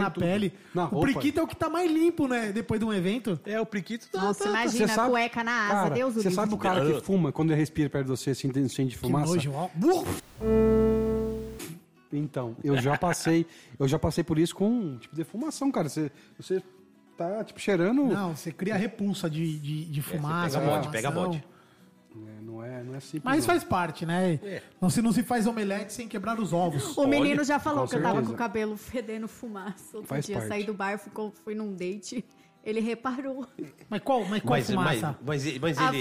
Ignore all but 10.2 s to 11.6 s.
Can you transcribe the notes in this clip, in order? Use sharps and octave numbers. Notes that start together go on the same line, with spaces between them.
C2 A3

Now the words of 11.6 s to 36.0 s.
Então, eu já passei, eu já passei por isso com, tipo, defumação, cara. Você, você tá, tipo, cheirando... Não, você cria repulsa de, de, de fumaça. pega bode, pega bode. É, não, é, não é simples, Mas não. faz parte, né? É. Não se não se faz omelete sem quebrar os ovos. O menino Olha, já falou que eu tava certeza. com o cabelo fedendo fumaça. Outro Faz dia parte. saí do bar, fui num date. Ele reparou. Mas qual, mas qual Mas, mas, fumaça? mas, mas A ele...